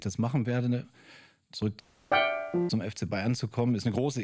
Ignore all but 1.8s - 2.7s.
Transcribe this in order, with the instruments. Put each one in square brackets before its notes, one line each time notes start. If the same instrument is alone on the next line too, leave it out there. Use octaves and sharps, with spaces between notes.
[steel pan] D5 F#5 G5 [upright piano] E5 F6 B6
[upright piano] F3